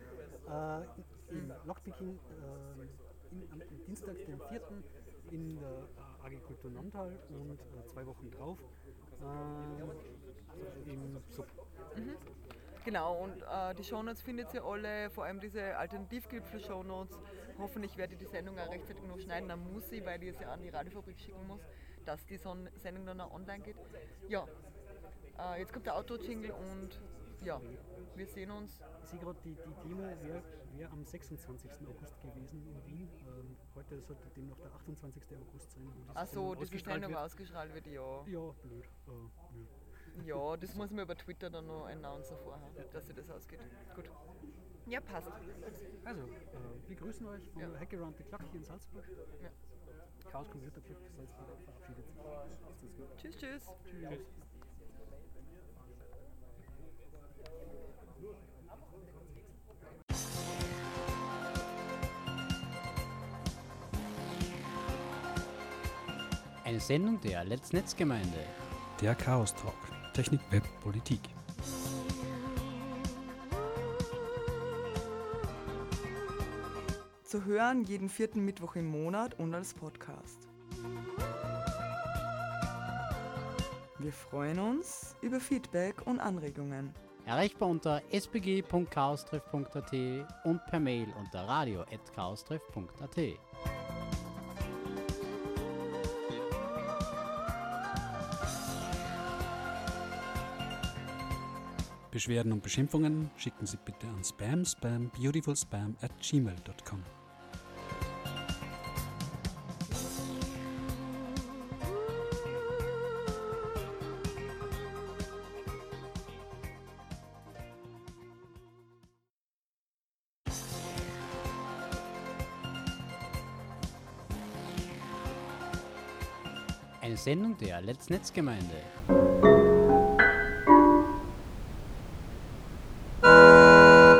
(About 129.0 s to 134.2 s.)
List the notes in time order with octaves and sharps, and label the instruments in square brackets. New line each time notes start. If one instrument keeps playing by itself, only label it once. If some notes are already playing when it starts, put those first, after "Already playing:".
[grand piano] F#2 C#4 C5
[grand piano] C#2 F#2 [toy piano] G#4 E5
[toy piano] C#4
[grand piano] F#6 G6 B6
[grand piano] D4 [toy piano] D#4 F4 G4
[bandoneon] E2 G#3 B4 F6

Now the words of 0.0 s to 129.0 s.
äh, Im Lockpicking äh, in, am Dienstag, den 4. in der äh, Agrikultur Nontal und äh, zwei Wochen drauf äh, im Sub. Genau, und äh, die Shownotes findet ihr alle, vor allem diese Alternativgipfel-Shownotes. Hoffentlich werde ich die Sendung auch rechtzeitig noch schneiden, dann muss ich, weil ich es ja an die Radiofabrik schicken muss, dass die Son Sendung dann auch online geht. Ja, äh, jetzt kommt der Auto-Jingle und ja, wir sehen uns. Ich sehe gerade, die, die Demo wäre wär am 26. August gewesen in Wien. Ähm, heute sollte dem noch der 28. August sein. Achso, Sendung diese ausgestrahlt Sendung wird. ausgestrahlt wird, ja. Ja, blöd. Äh, nö. Ja, das muss man über Twitter dann noch announcen vorher, dass sich das ausgeht. Gut. Ja, passt. Also, äh, wir grüßen euch von Ja. Hack Around the Clock hier in Salzburg. Ja. Chaos Computer Club Salzburg verabschiedet sich. Tschüss, tschüss. Tschüss. Eine Sendung der Let's Netzgemeinde. Der Chaos Talk. Technik, Web, Politik. Zu hören jeden vierten Mittwoch im Monat und als Podcast. Wir freuen uns über Feedback und Anregungen. Erreichbar unter spg.chaostreff.at und per Mail unter radio.chaostreff.at. Beschwerden und Beschimpfungen schicken Sie bitte an spam spam beautifulspam at gmail.com. Eine Sendung der Let's Netzgemeinde.